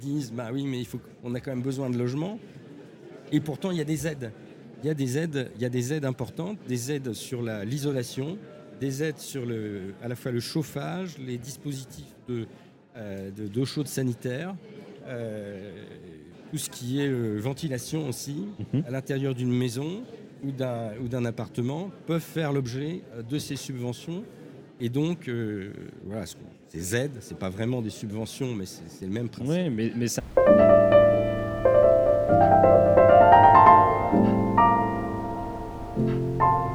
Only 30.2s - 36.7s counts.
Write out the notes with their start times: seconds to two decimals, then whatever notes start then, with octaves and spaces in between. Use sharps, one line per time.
30.37 C5
30.46 A2 G3 D4 D5
30.59 E5
30.69 D5
30.92 D5
31.65 C5
31.74 D5
31.83 C5 E5
32.06 D5
32.29 G2 E3 G3 D5 F5
32.41 E5 G5
32.51 E5 G5
32.63 C5 E5
32.70 D5
32.75 C5
32.86 D5
32.97 C5 E5
33.09 D5 F5
33.21 F5 A5
33.32 G5 A#5
33.43 G5 A#5
33.55 A5 C6
33.66 A5 C6
34.12 A2 G3 C4
34.57 A#5 D6
35.95 C3 F3 A3
36.40 A5 C6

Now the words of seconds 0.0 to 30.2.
disent bah oui, mais il faut qu'on a quand même besoin de logements. Et pourtant, il y a des aides il y a des aides, il y a des aides importantes, des aides sur l'isolation, des aides sur le, à la fois le chauffage, les dispositifs de, euh, d'eau chaude sanitaire, euh, tout ce qui est euh, ventilation aussi, mhm. à l'intérieur d'une maison ou d'un, ou d'un appartement, peuvent faire l'objet de ces subventions et donc, euh, voilà, ces aides, c'est pas vraiment des subventions, mais c'est le même principe. Oui, mais, c'est